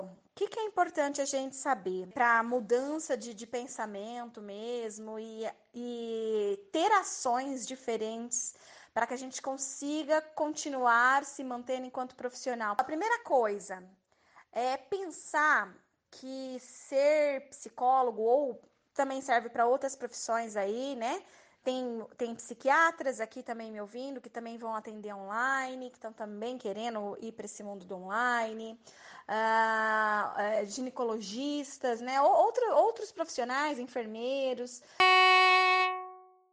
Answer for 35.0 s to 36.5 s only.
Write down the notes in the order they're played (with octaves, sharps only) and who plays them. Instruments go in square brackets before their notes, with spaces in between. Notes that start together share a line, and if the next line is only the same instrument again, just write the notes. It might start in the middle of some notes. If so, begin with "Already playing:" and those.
Already playing: [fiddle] F#4